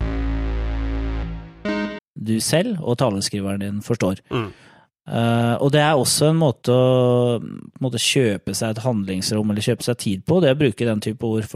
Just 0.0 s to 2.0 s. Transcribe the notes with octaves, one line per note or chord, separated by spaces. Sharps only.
A1
G#3 D#4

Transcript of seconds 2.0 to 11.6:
du selv og taleskriveren din forstår. Mm. Eh, og det er også en måte å en måte kjøpe seg et handlingsrom eller kjøpe seg tid på, det å bruke den type ord.